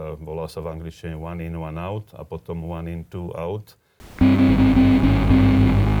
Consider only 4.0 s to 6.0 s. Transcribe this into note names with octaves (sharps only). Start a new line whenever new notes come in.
G2 C4
C4
G#1
C4
G2 C4
G#1 C#4
G2 C4
G#1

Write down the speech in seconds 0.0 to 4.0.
volá sa v angličtine one in, one out a potom one in, two out.